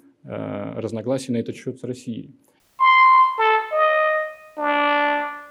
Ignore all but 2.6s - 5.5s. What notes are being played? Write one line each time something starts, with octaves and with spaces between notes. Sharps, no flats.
C6
A4
D#5
D4